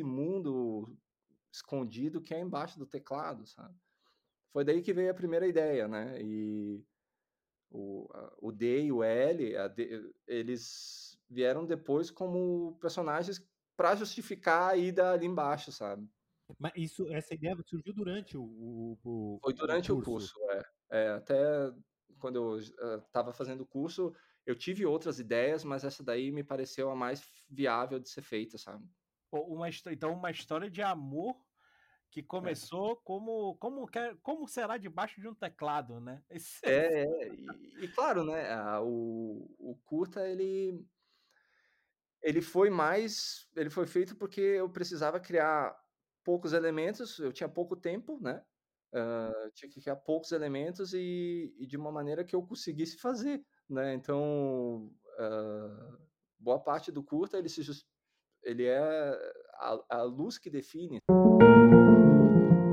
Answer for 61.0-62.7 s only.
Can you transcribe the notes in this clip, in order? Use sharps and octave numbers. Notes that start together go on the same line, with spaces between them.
F#3
A3
A#2 A#4
A#2
F3 A#4
A3
D3
G#3
F3
F3